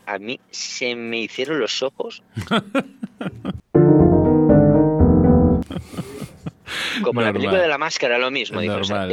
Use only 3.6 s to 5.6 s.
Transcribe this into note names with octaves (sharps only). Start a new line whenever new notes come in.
D3 F3 F4
D#3 D#4
F#1 F3 F4
D#3 D#4
D#3 B3
G#1 D3 D4
D#3 D#4
F1 B3
D#2 B3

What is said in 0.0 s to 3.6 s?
A mí se me hicieron los ojos